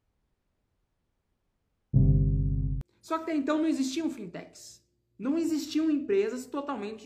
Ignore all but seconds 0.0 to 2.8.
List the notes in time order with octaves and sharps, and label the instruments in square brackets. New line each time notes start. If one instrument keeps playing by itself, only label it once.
[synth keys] G1 C3